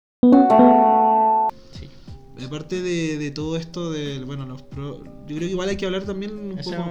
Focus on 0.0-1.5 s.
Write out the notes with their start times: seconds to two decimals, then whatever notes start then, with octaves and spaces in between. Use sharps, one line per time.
0.23 B3
0.32 C#4 F#4
0.50 A3
0.59 B3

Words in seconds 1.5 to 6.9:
Sí. Aparte de, de todo esto, de, bueno, los pro, yo creo que igual hay que hablar también un Ese es poco.